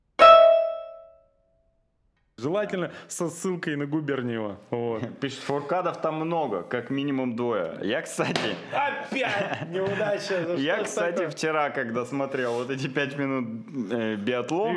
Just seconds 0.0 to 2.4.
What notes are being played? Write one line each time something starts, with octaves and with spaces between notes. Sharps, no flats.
C#5 D#5 E5